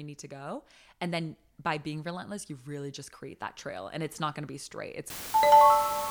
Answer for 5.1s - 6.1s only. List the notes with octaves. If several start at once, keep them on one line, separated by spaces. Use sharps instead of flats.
A5
D5
A5
C#6
E6